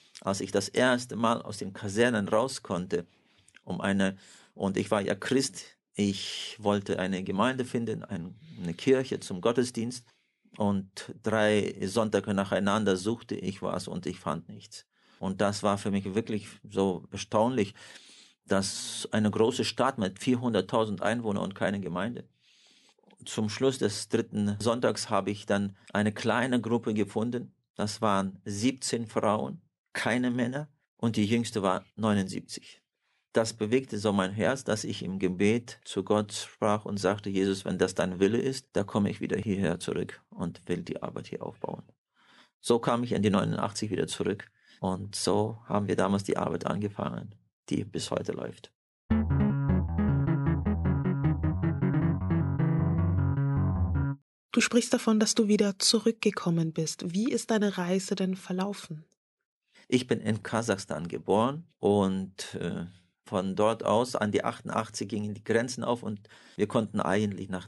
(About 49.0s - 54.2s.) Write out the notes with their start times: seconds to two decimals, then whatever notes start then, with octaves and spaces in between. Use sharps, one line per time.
49.10 E2 A3
49.30 C#3
49.40 G#3
49.50 C#3
49.69 E2 F#3
49.88 E2
49.98 G#3
50.08 C#3
50.27 C#3 E3
50.46 E2 E3
50.66 E2 G#3
50.85 C#3 F#3
51.05 C#3 F#3
51.23 E2 D#3
51.43 F#2 D#3
51.63 C#3 E3
51.82 C#3 F#3
51.94 D#3
52.01 F#2 E3
52.21 F#2
52.30 E3
52.40 C#3
52.59 C#3 E3
52.79 F#2
52.98 F#2
53.18 C#3
53.37 C#3
53.57 F#2
53.75 E2
53.95 C#3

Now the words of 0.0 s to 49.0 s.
als ich das erste Mal aus den Kasernen raus konnte, um eine, und ich war ja Christ, ich wollte eine Gemeinde finden, eine Kirche zum Gottesdienst und drei Sonntage nacheinander suchte ich was und ich fand nichts. Und das war für mich wirklich so erstaunlich, dass eine große Stadt mit 400.000 Einwohnern und keine Gemeinde. Zum Schluss des dritten Sonntags habe ich dann eine kleine Gruppe gefunden. Das waren 17 Frauen, keine Männer und die jüngste war 79 das bewegte so mein Herz, dass ich im Gebet zu Gott sprach und sagte, Jesus, wenn das dein Wille ist, da komme ich wieder hierher zurück und will die Arbeit hier aufbauen. So kam ich in die 89 wieder zurück und so haben wir damals die Arbeit angefangen, die bis heute läuft.